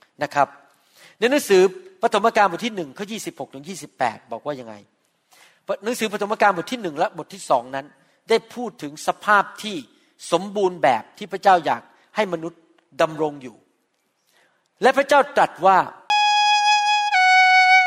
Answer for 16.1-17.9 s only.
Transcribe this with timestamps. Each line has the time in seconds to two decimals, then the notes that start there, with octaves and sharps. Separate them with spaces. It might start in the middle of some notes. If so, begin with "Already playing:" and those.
Already playing: G#5
17.10 G#5
17.14 F#5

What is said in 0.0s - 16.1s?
นะครับในหนังสือปฐมกาลบทที่หนึ่งข้อยี่สิบหกถึงยี่สิบแปดบอกว่ายังไงหนังสือปฐมกาลบทที่หนึ่งและบทที่สองนั้นได้พูดถึงสภาพที่สมบูรณ์แบบที่พระเจ้าอยากให้มนุษย์ดำรงอยู่และพระเจ้าตรัสว่า